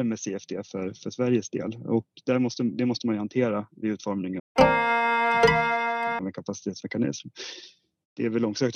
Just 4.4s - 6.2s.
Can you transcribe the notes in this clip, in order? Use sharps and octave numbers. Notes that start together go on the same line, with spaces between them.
A#3 C4 D4 F5
A#4 B5